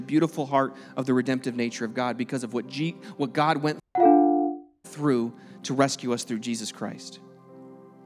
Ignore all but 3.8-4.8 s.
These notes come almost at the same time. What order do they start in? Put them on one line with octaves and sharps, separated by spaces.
F#5 F4 F5 A4 D4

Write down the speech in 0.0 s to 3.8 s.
beautiful heart of the redemptive nature of God because of what, G- what God went